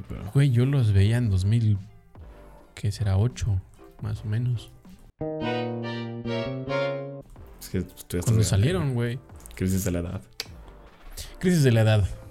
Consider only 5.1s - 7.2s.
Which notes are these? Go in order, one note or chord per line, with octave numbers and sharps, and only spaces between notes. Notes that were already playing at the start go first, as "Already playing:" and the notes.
D#3
A#2 D#4 F#4 B4
G4 A#4 D5
A#2 G4 A#4 C#5 E5
C3
C#3 C4 F4 A#4 C#5 F5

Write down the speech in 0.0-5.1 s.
Pero Güey, yo los veía en 2000. ¿Qué será? 8, más o menos.